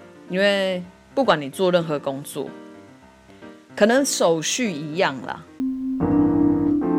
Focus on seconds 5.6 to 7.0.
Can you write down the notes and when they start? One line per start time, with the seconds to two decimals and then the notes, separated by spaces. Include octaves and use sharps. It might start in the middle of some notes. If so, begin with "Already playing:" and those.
Already playing: C4
6.00 A1 G2 E3 A#3 D4
6.11 D4
6.21 E4
6.81 F3 A3 C4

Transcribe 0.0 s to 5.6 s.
因为不管你做任何工作，可能手续一样啦，